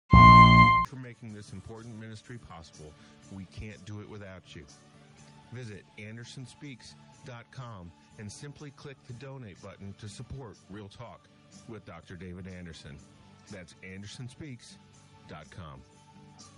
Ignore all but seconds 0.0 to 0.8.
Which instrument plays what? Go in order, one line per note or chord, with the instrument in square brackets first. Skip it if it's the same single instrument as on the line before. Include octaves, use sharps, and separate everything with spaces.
[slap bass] A#1 [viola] C6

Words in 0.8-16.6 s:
for making this important ministry possible. We can't do it without you. Visit AndersonSpeaks.com and simply click the donate button to support Real Talk with Dr. David Anderson. That's AndersonSpeaks.com.